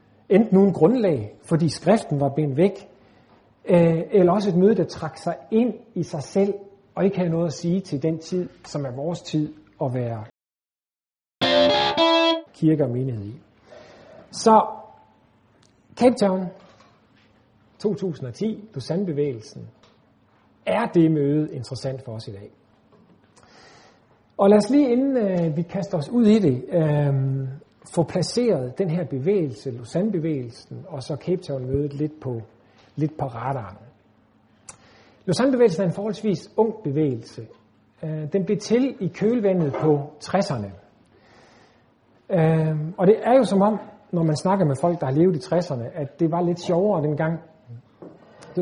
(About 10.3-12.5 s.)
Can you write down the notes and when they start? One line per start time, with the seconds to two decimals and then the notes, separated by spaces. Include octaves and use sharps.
11.42 C4 D4 F4
11.70 F4 G#4
11.98 E4